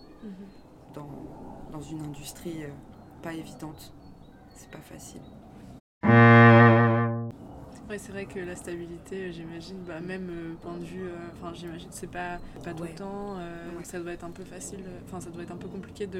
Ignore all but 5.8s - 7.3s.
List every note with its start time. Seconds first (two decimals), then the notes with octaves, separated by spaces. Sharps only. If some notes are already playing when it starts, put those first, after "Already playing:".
6.05 A#2